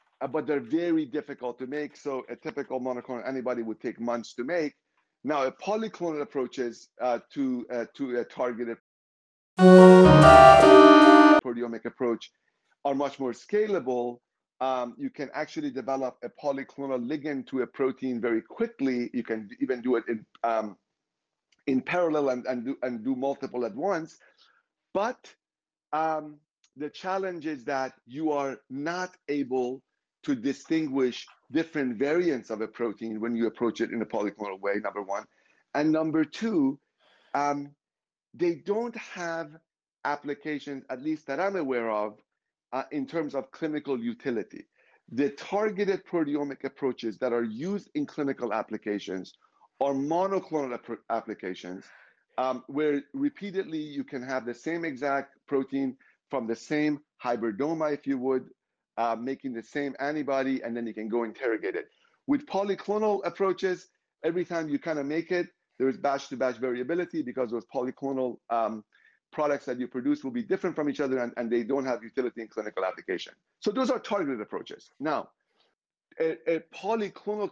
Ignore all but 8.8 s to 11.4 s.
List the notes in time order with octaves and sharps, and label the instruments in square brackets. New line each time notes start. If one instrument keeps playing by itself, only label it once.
[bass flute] F#3 [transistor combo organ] F#4
[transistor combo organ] A#4
D2 D#4
[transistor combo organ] G4 D5 F5 [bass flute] E5
[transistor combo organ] D4 D#4 [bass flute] G4
[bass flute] F5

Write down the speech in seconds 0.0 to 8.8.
uh, but they're very difficult to make. So a typical monoclonal antibody would take months to make. Now, a polyclonal approaches uh, to uh, to a targeted